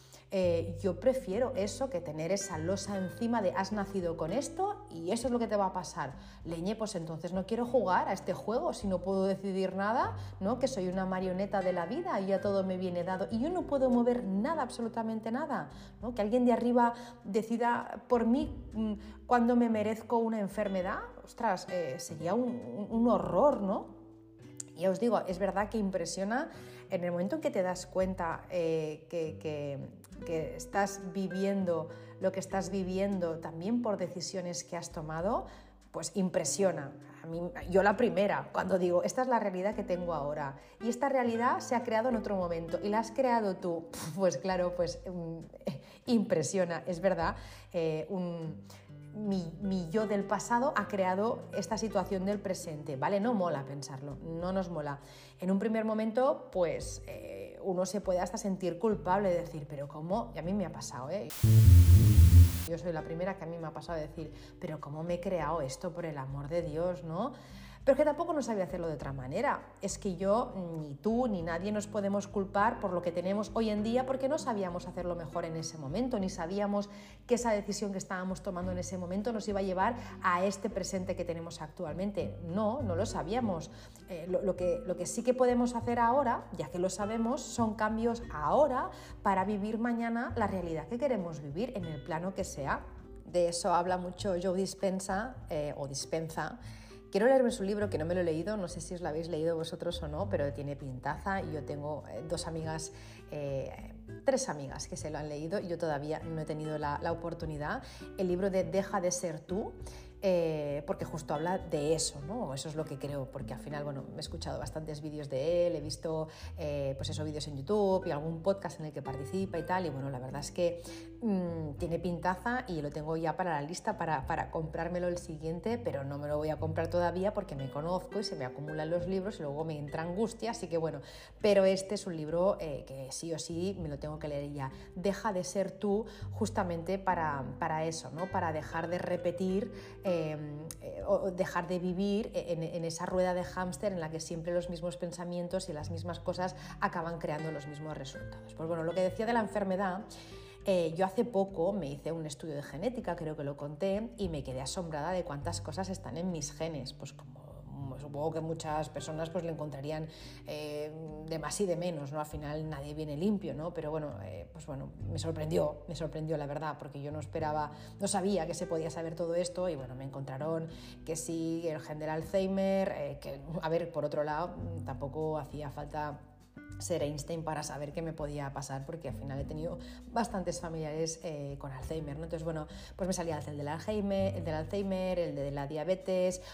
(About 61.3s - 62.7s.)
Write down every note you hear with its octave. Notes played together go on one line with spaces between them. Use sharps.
A2
F2
F2
A2
G#2
E2
F2